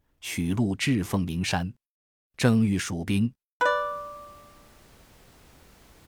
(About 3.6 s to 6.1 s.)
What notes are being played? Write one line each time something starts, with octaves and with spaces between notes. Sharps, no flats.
B4 D5